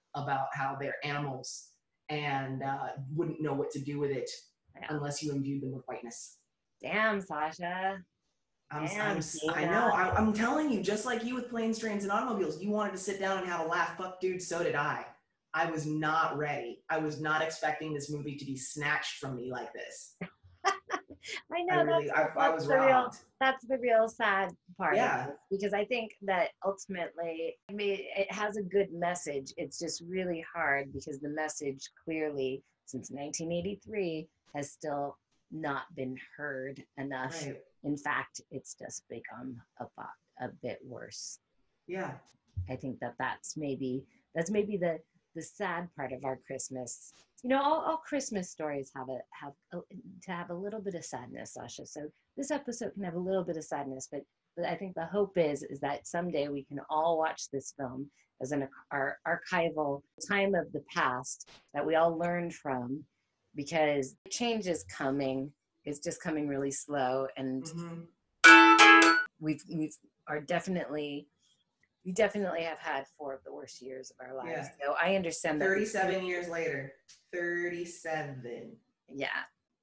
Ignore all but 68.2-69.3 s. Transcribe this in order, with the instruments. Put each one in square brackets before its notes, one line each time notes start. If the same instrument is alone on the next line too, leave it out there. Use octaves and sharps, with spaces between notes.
[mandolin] A3 E4 A4 F#6
A3 E4 G#4
F#6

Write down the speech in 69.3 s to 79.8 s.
we've we've are definitely we definitely have had four of the worst years of our lives. Yeah. So I understand that. 37 years later. 37. Yeah.